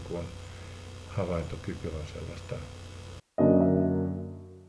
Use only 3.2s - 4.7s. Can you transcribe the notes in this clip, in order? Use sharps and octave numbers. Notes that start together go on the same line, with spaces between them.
F#2 D3 F#3 A#3 D4 D#5
E5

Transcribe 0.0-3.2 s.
kuin havaintokyky on sellaista